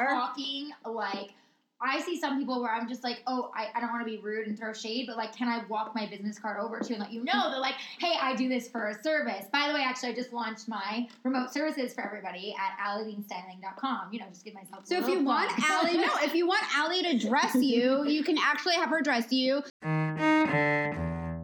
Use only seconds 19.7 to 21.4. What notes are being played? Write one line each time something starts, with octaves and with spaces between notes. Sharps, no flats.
D#3
D#4
D3
E2